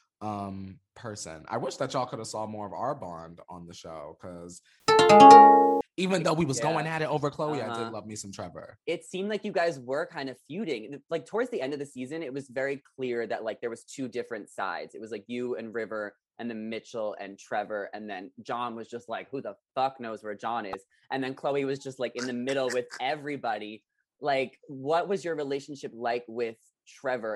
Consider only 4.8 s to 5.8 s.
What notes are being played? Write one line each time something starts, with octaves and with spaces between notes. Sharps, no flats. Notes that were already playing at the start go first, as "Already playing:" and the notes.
A4
F4
G#3
C#4
A#4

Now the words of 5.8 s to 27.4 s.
even though we was Yeah. going at it over Chloe, I Uh-huh. did love me some Trevor. it seemed like you guys were kind of feuding. Like towards the end of the season, it was very clear that like there was two different sides. It was like you and River, and then Mitchell and Trevor, and then John was just like, who the fuck knows where John is? And then Chloe was just like in the middle with everybody. Like, what was your relationship like with Trevor?